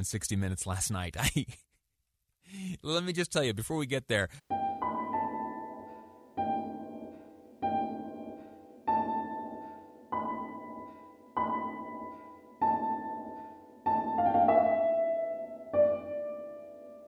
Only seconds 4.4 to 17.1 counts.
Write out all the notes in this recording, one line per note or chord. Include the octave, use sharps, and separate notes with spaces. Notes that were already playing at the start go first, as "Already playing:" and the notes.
G5
B5
A5
G5
G5
A5
B5
B5
A5
A5
F5
G5
F5
E5
D5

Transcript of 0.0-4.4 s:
60 Minutes last night. I. Let me just tell you before we get there,